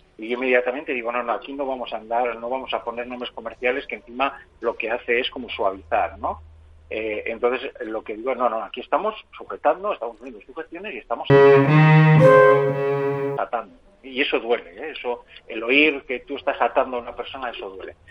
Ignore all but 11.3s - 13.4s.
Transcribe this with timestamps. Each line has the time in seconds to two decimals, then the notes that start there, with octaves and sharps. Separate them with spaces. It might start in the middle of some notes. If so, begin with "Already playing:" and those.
Already playing: C#3
11.68 D#3
12.20 C#3 C5
12.72 C#3